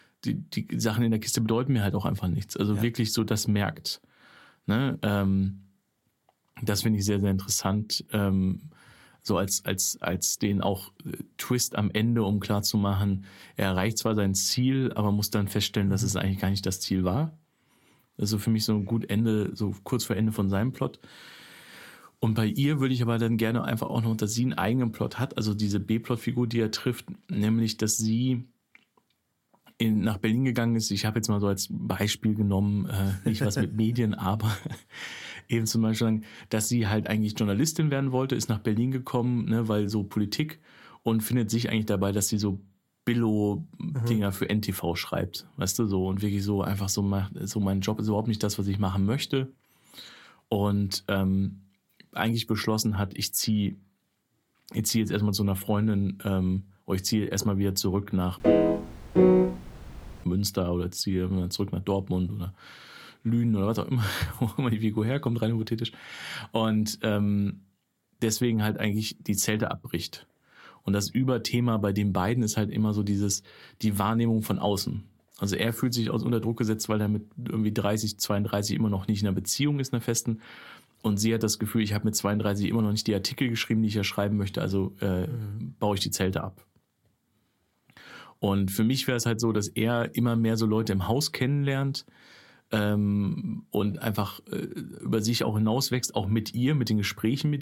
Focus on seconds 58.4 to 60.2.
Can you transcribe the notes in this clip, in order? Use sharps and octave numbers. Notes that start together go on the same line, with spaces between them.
E3 G#3 B3 D#4
D#3 F#3 B3